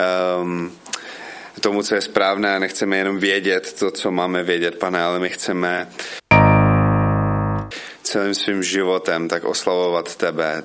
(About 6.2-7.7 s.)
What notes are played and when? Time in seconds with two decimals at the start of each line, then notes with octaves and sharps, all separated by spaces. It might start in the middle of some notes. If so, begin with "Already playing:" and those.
6.31 G#1 D#5 A#5 D7